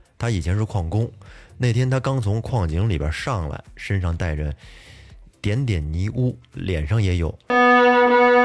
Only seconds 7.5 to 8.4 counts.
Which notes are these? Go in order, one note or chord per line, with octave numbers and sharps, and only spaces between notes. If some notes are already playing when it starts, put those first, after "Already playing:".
Already playing: B3
B3